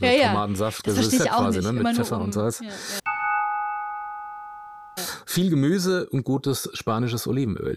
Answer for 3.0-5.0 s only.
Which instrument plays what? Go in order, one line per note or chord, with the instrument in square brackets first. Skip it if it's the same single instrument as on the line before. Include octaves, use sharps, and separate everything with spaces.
[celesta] G#5 A5 D#6 F#6 C#7 E7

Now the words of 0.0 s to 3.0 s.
Ja, ja. Tomatensaft, Das das, ist ja auch quasi, nicht. ne? Immer Mit nur Pfeffer um- und Salz. ja, ja.